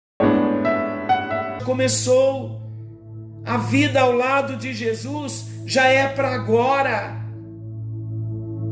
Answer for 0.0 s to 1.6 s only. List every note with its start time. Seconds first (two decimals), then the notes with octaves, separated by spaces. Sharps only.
0.20 A2 G#3 B3 D4 C#5
0.65 E5
1.09 F#5
1.30 E5